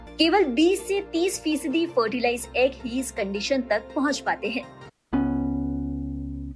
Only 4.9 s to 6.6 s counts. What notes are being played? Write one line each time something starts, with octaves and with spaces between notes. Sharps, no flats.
C#2 B3 C#4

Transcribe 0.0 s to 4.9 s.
केवल 20 से 30 फ़ीसदी फर्टिलाइज एग ही इस कंडीशन तक पहुँच पाते हैं।